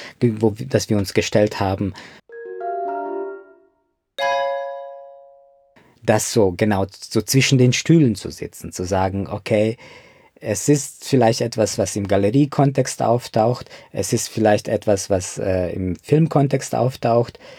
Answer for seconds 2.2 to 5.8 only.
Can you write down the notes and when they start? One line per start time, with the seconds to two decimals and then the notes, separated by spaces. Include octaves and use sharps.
2.29 A#4 G#6
2.45 F#4
2.61 G4 E5 F5 F6
2.85 D4 D5 E5 A#5 F6
3.05 F4 G4
4.18 C#5 F5 G#5 B5 G#6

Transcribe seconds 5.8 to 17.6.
das so genau so zwischen den Stühlen zu sitzen, zu sagen, okay, es ist vielleicht etwas, was im Galeriekontext auftaucht. Es ist vielleicht etwas, was äh, im Filmkontext auftaucht.